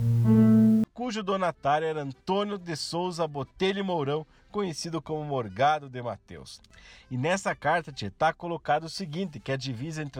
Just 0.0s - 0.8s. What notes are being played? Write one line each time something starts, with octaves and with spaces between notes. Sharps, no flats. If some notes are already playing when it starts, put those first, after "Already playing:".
Already playing: A#2
A3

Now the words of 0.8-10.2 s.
cujo donatário era Antônio de Souza Botelho Mourão, conhecido como Morgado de Mateus. E nessa carta está colocado o seguinte, que a divisa entre